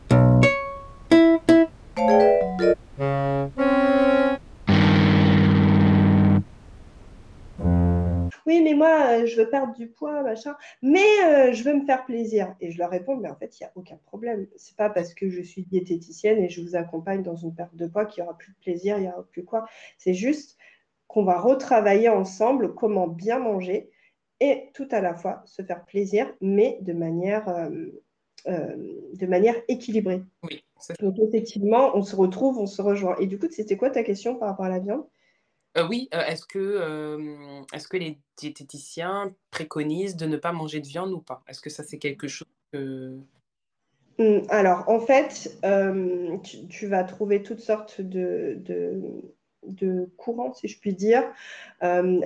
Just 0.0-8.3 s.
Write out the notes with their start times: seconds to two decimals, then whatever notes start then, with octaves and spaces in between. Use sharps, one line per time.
0.11 B1
0.43 C#5
1.12 E4
1.49 E4
1.97 A3 C5 C#5 F5 A5
2.08 G#4 D5 G5
2.20 B4 D5 E5
2.41 F#3
2.59 F4 A4 A#4 D5 D#5
2.99 C#3
3.58 C4 C#4
4.69 G2 D#3
7.61 F2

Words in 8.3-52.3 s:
Oui, mais moi, euh, je veux perdre du poids, machin, mais euh, je veux me faire plaisir. Et je leur réponds Mais en fait, il n'y a aucun problème. Ce n'est pas parce que je suis diététicienne et je vous accompagne dans une perte de poids qu'il n'y aura plus de plaisir, il n'y aura plus quoi. C'est juste qu'on va retravailler ensemble comment bien manger et tout à la fois se faire plaisir, mais de manière. Euh, de manière équilibrée. Oui, Donc effectivement, on se retrouve, on se rejoint. Et du coup, c'était quoi ta question par rapport à la viande? Euh, oui, euh, est-ce que, euh, est que les diététiciens préconisent de ne pas manger de viande ou pas? Est-ce que ça, c'est quelque chose que... Mmh, alors, en fait, tu, vas trouver toutes sortes de courant, si je puis dire. Euh,